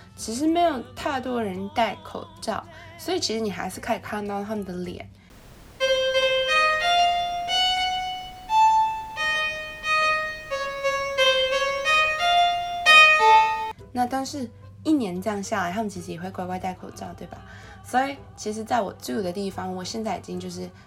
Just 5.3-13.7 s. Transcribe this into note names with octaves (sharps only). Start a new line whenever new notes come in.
C5
C5
D#5
F5
F#5
A5
D#5
D#5
C#5
C#5
C5
C#5
D#5
F5
D#5
A4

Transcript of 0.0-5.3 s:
其实没有太多人戴口罩。所以其实你还是可以看到他们的脸，